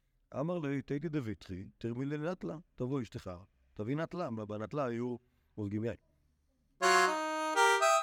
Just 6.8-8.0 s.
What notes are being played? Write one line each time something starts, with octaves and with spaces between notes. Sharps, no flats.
F#3 F4 C#5
D#4
G4 A#4
E5 G5 D#6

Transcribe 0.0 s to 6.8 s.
אמר לי, תהייתי דויטרי, תרמי לי נטלה, תבוא אשתך, תביא נטלה, בנטלה היו מוזגים יין.